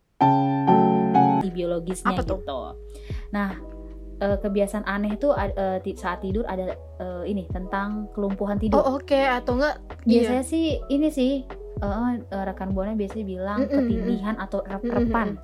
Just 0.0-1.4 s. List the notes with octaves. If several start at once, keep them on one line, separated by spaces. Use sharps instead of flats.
C#3 G5 A5
F#3 A3 G5 A5
C#3 F#5 G#5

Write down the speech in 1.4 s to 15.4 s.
sih biologisnya Apa tuh? gitu. Nah, eh, kebiasaan aneh itu eh, saat tidur ada eh, ini tentang kelumpuhan tidur. Oh oke atau enggak biasanya sih ini sih eh, eh, rekan buana biasanya bilang Mm-mm, ketindihan atau rep-repan.